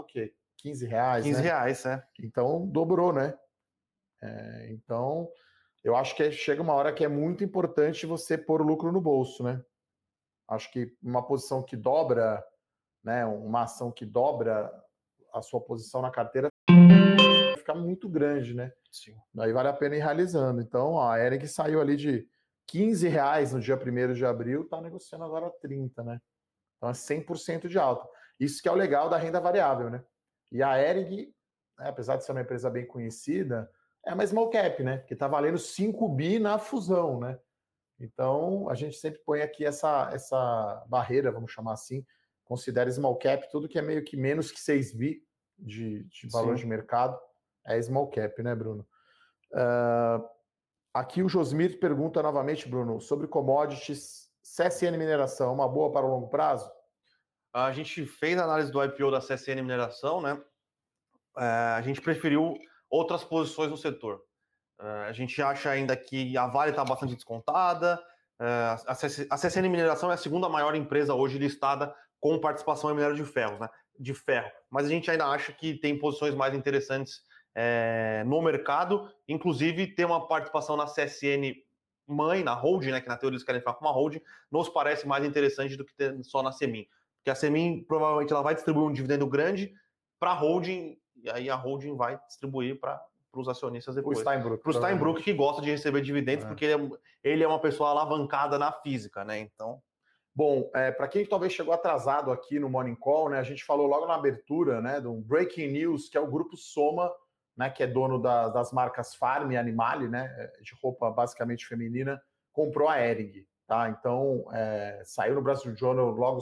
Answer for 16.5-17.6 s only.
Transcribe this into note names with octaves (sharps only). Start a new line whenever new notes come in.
F3
G3
C5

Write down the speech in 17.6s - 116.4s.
fica muito grande, né? Sim. Aí vale a pena ir realizando. Então, a Eric saiu ali de 15 reais no dia 1 de abril, está negociando agora 30, né? Então é 100% de alta. Isso que é o legal da renda variável, né? E a Eric, né, apesar de ser uma empresa bem conhecida, é uma small cap, né? Que está valendo 5 bi na fusão, né? Então, a gente sempre põe aqui essa, essa barreira, vamos chamar assim, considera small cap, tudo que é meio que menos que 6 bi de, de valor Sim. de mercado é small cap, né, Bruno? Uh, aqui o Josmir pergunta novamente, Bruno, sobre commodities, CSN Mineração, uma boa para o longo prazo? A gente fez a análise do IPO da CSN Mineração, né? Uh, a gente preferiu outras posições no setor. Uh, a gente acha ainda que a Vale está bastante descontada. A CSN Mineração é a segunda maior empresa hoje listada com participação em minério de ferro, né? De ferro. Mas a gente ainda acha que tem posições mais interessantes é, no mercado, inclusive ter uma participação na CSN mãe, na holding, né? Que na teoria eles querem ficar com uma holding, nos parece mais interessante do que ter só na Semin. Porque a Semin provavelmente ela vai distribuir um dividendo grande para a holding, e aí a holding vai distribuir para os acionistas depois. Para o Steinbrück, que gosta de receber dividendos, é. porque ele é, ele é, uma pessoa alavancada na física, né? Então. Bom, é, para quem talvez chegou atrasado aqui no Morning Call, né? A gente falou logo na abertura, né? De um Breaking News, que é o grupo Soma, né? Que é dono da, das marcas Farm e Animale, né? É, de roupa basicamente feminina, comprou a Ering, tá? Então, é, saiu no Brasil Journal logo